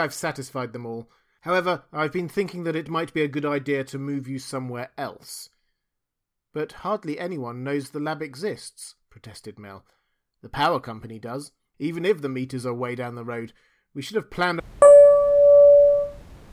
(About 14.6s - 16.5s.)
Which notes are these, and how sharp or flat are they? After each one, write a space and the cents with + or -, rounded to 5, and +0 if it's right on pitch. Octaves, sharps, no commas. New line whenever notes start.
D5 -35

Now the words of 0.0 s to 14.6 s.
I've satisfied them all. However, I've been thinking that it might be a good idea to move you somewhere else. But hardly anyone knows the lab exists, protested Mel. The power company does, even if the meters are way down the road. We should have planned